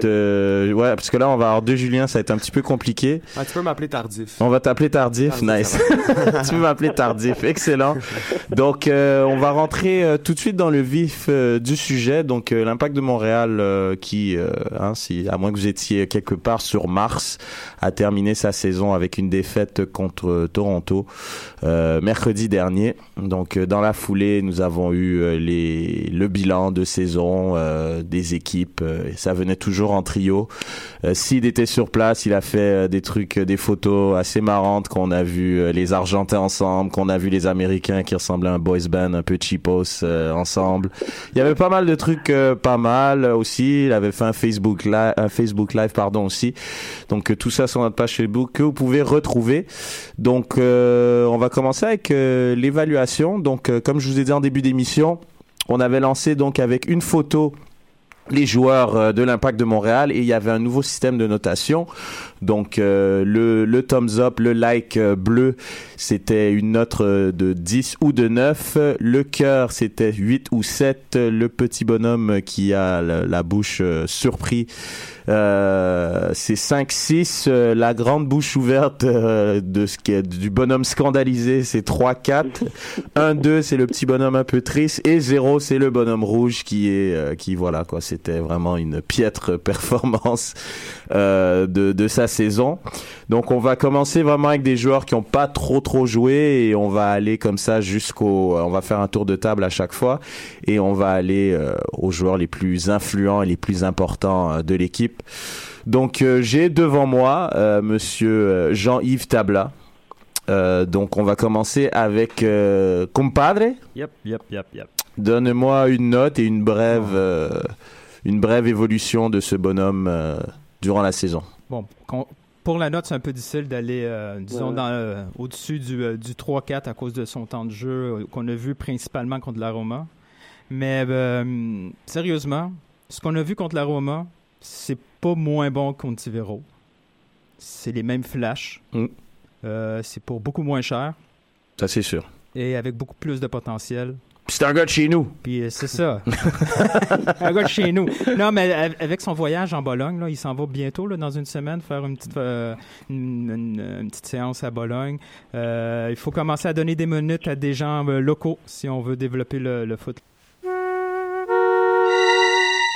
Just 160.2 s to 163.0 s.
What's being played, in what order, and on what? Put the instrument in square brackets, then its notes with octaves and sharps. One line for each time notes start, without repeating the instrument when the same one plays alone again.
[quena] F#4
[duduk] F#4 [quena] A#4
[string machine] A#5 B6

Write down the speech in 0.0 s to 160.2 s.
euh, ouais parce que là on va avoir deux Julien, ça va être un petit peu compliqué. Ah, tu peux m'appeler Tardif. On va t'appeler Tardif, nice. tu peux m'appeler Tardif, excellent. Donc euh, on va rentrer euh, tout de suite dans le vif euh, du sujet. Donc l'impact de Montréal qui, hein, si à moins que vous étiez quelque part sur Mars, a terminé sa saison avec une défaite contre Toronto mercredi dernier. Donc dans la foulée, nous avons eu les le bilan de saison des équipes Euh, ça venait toujours en trio. Euh, s'il était sur place, il a fait euh, des trucs, des photos assez marrantes qu'on a vu les Argentins ensemble, qu'on a vu les Américains qui ressemblaient à un boys band un peu cheapos ensemble. Il y avait pas mal de trucs pas mal aussi. Il avait fait un Facebook live, un Facebook live pardon aussi. Donc tout ça sur notre page Facebook que vous pouvez retrouver. Donc on va commencer avec l'évaluation. Donc comme je vous ai dit en début d'émission, on avait lancé donc avec une photo les joueurs euh, de l'Impact de Montréal et il y avait un nouveau système de notation. Donc euh, le, le thumbs up, le like euh, bleu, c'était une note de 10 ou de 9. Le cœur, c'était 8 ou 7. Le petit bonhomme qui a la, bouche surpris, c'est 5 6. La grande bouche ouverte de ce qui est du bonhomme scandalisé, c'est 3 4. 1 2, c'est le petit bonhomme un peu triste et 0, c'est le bonhomme rouge qui est qui voilà quoi, c'était vraiment une piètre performance euh, de, de sa saison. Donc on va commencer vraiment avec des joueurs qui ont pas trop trop joué et on va aller comme ça jusqu'au on va faire un tour de table à chaque fois et on va aller euh, aux joueurs les plus influents et les plus importants euh, de l'équipe. Donc j'ai devant moi monsieur Jean-Yves Tabla. donc on va commencer avec compadre. Yep, yep, yep, yep. Donne-moi une note et une brève une brève évolution de ce bonhomme euh, durant la saison. Bon, pour la note, c'est un peu difficile d'aller, euh, disons, euh, au-dessus du, du 3-4 à cause de son temps de jeu qu'on a vu principalement contre la Roma. Mais sérieusement, ce qu'on a vu contre la Roma, c'est pas moins bon contre Tivero. C'est les mêmes flashs. Mm. c'est pour beaucoup moins cher. Ça, c'est sûr. Et avec beaucoup plus de potentiel. C'est un gars de chez nous. Puis euh, c'est ça. un gars de chez nous. Non, mais avec son voyage en Bologne, là, il s'en va bientôt, là, dans une semaine, faire une petite, euh, une, petite séance à Bologne. Euh, il faut commencer à donner des minutes à des gens locaux si on veut développer le, foot